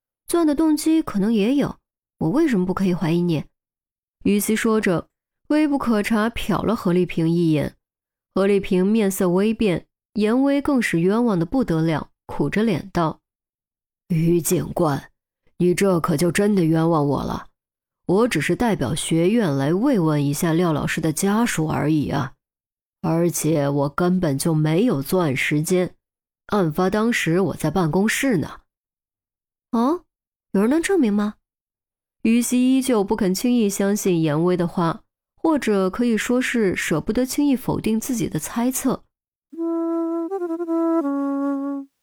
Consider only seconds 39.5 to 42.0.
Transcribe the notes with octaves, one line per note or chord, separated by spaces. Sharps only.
C#4
E4
G4
F4
E4
F4
E4
C#4